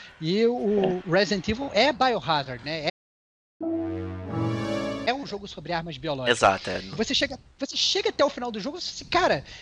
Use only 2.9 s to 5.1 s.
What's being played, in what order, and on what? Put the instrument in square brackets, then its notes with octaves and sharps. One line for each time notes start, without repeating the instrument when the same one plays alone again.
[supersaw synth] F#2 [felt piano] E4 E5
[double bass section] G2 A#2 E3 [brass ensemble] G#3 A3 C#4 [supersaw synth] C#5 D5
[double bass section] A1 A2 C3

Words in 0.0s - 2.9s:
E o Resident Evil é Biohazard, né?